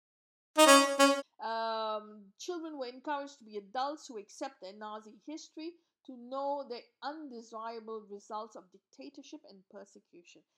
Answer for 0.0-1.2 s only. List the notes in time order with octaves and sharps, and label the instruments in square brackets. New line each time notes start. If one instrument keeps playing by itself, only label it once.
[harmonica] D#4
C#4
C#4